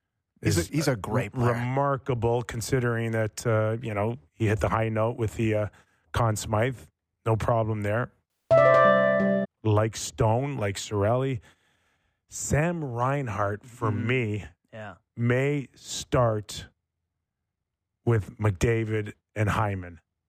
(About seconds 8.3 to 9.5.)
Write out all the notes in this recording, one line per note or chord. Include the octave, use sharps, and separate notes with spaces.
C3 E5
D5
C5
D5
G3
G3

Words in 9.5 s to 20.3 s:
Like Stone, like Cirelli, Sam Reinhart for Mm-hmm. me yeah. may start with McDavid and Hyman,